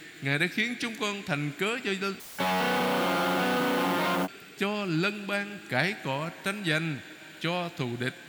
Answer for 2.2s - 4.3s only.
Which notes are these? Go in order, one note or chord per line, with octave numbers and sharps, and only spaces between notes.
F#2 C#4
B3
F#2
F3
F#2
B3
F#2
F3
F#2 D#4
F4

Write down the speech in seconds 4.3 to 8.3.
cho lân ban cãi cọ tranh giành Cho thù địch